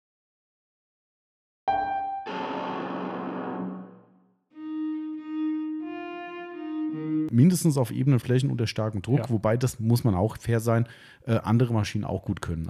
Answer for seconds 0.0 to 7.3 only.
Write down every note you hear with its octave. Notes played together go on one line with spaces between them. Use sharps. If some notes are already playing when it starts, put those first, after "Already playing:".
G5
A#2 F#3 C4 C#4 G#4 A4
D#4
D#4
F4
D#4
D#3